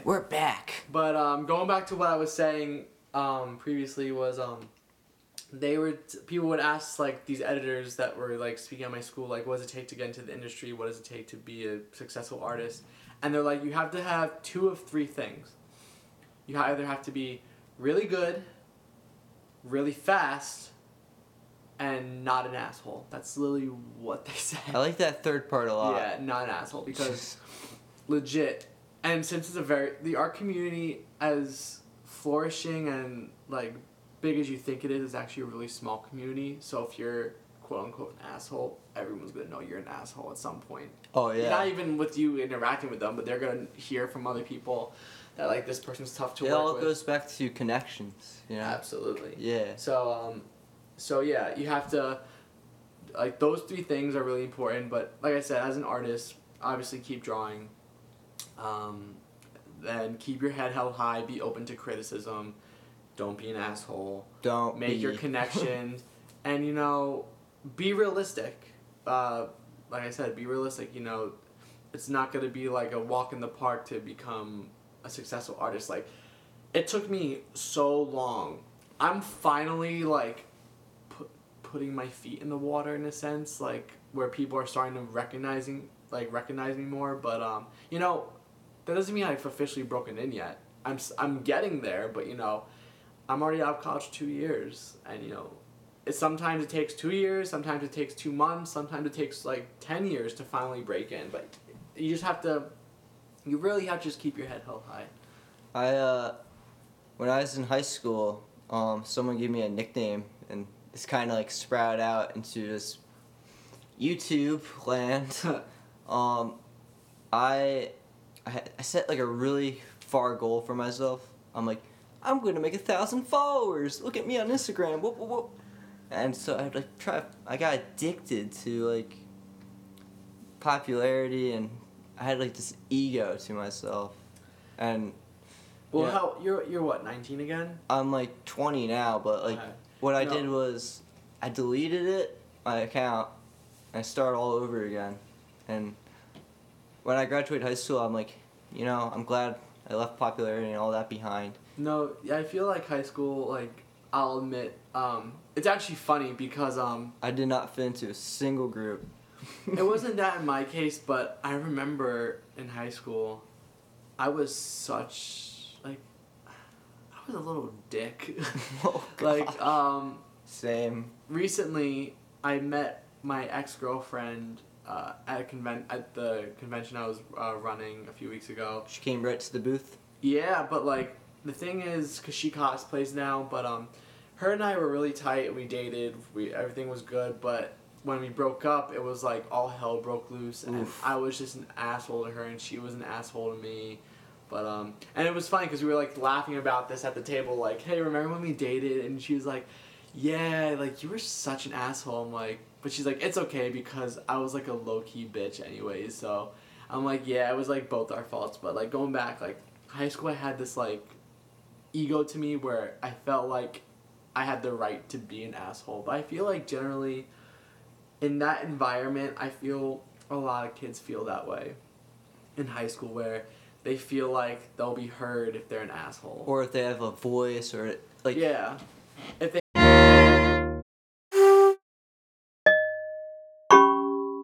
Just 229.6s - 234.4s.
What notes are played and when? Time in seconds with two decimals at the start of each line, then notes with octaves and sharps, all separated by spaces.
229.76 D#2 F4
231.34 G4
232.66 D#5
233.71 C#4 G4 B5 C#6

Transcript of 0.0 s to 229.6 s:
We're back. But um, going back to what I was saying um, previously was um, they were people would ask like these editors that were like speaking at my school like what does it take to get into the industry? What does it take to be a successful artist? And they're like you have to have two of three things. You either have to be really good, really fast, and not an asshole. That's literally what they said I like that third part a lot. Yeah, not an asshole because legit. And since it's a very the art community as flourishing and like big as you think it is is actually a really small community. So if you're quote unquote an asshole, everyone's gonna know you're an asshole at some point. Oh yeah. Not even with you interacting with them, but they're gonna hear from other people that like this person's tough to work. it work all with. goes back to connections. You know. Absolutely. Yeah. So um, so yeah, you have to like those three things are really important. But like I said, as an artist, obviously keep drawing. Um, then keep your head held high. Be open to criticism. Don't be an asshole. Don't Make your connections, and you know, be realistic. Uh, like I said, be realistic. You know, it's not gonna be like a walk in the park to become a successful artist. Like, it took me so long. I'm finally like put, putting my feet in the water in a sense, like where people are starting to recognizing like recognize me more. But um, you know, that doesn't mean I've officially broken in yet. I'm I'm getting there, but you know, I'm already out of college two years, and you know, it sometimes it takes two years, sometimes it takes two months, sometimes it takes like ten years to finally break in. But you just have to, you really have to just keep your head held high. I uh, when I was in high school, um, someone gave me a nickname, and it's kind of like sprout out into this YouTube land. um, I, I I set like a really far goal for myself. I'm like, I'm going to make a thousand followers. Look at me on Instagram. Whoop, whoop, whoop. And so I like try. I got addicted to like popularity, and I had like this ego to myself. And Well, Yeah. how you're you're what 19 again? I'm like 20 now, but like Okay. what I No. did was I deleted it, my account, and I start all over again. And when I graduated high school, I'm like, you know, I'm glad I left popularity and all that behind. No, yeah, I feel like high school. Like I'll admit, um, it's actually funny because um, I did not fit into a single group. it wasn't that in my case, but I remember in high school, I was such like, I was a little dick. oh, like um, Same. recently I met my ex girlfriend uh, at a convent at the convention I was uh, running a few weeks ago. She came right to the booth. Yeah, but like the thing is, cause she cosplays now, but um, her and I were really tight. We dated. We everything was good, but when we broke up, it was like all hell broke loose, and Oof. I was just an asshole to her, and she was an asshole to me. But um, and it was funny because we were like laughing about this at the table, like, hey, remember when we dated? And she was like, yeah, like you were such an asshole. I'm like, but she's like, it's okay because I was like a low key bitch anyways. So I'm like, yeah, it was like both our faults. But like going back, like high school, I had this like ego to me where I felt like I had the right to be an asshole. But I feel like generally in that environment, I feel a lot of kids feel that way in high school where they feel like they'll be heard if they're an asshole. Or if they have a voice or like yeah, if they